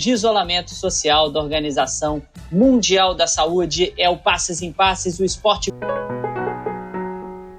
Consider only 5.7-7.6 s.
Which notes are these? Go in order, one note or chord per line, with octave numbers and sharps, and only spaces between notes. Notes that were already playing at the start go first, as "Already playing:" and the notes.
Already playing: B2
G#3 B4
C#5
B4
B2
G#4
B1 F#4
G#4
F#3 G#4
F#3
F#3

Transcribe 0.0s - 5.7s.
de isolamento social da Organização Mundial da Saúde. É o Passes em Passes, o esporte